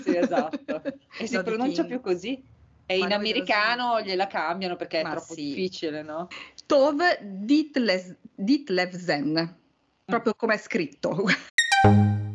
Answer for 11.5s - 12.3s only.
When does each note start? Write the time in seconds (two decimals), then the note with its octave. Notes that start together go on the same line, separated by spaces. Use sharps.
11.58 A#6
11.72 G5
11.84 G#2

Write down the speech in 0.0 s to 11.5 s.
Sì, esatto. E si pronuncia più così. E in americano gliela cambiano perché è troppo difficile, no? Tove Ditles- Ditlevsen, proprio come è scritto.